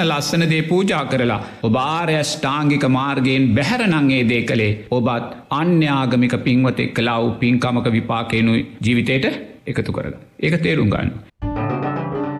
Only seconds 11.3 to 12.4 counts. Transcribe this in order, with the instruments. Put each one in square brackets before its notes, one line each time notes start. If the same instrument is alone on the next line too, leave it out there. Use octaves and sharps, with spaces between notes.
[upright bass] A2 [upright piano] D4
[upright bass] G2
[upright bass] A2 [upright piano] C#3
[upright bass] B2
[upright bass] D3 [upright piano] G3
[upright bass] E3 [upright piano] G4
[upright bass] C#3 [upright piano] D4
[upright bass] D3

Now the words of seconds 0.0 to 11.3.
ලස්සනදේ පූජා කරලා ඔබාරයෂ්ඨාංගික මාර්ගයෙන් බැහැරනංගේ දේ කළේ ඔබත් අන්‍යාගමික පින්වතෙක් කලාව් පින්කමක විපාකයනුයි ජීවිතයට එකතු කරග. ඒක තේරුම් ගන්න.